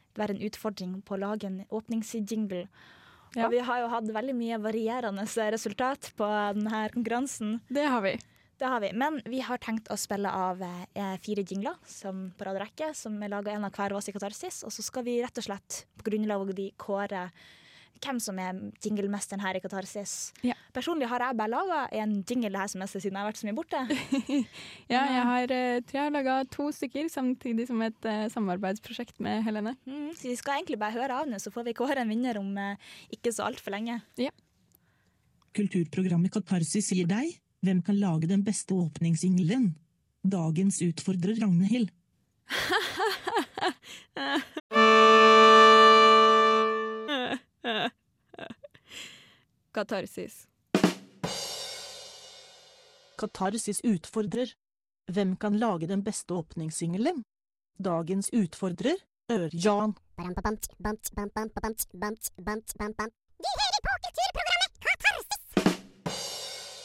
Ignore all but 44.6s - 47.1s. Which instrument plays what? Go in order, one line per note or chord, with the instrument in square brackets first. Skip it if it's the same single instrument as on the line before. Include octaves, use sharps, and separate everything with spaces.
[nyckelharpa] A3 D5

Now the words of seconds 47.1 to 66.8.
Katarsis. Katarsis utfordrer. Hvem kan lage den beste åpningssingelen? Dagens utfordrer Ør-Jan. De hører på kulturprogrammet Katarsis!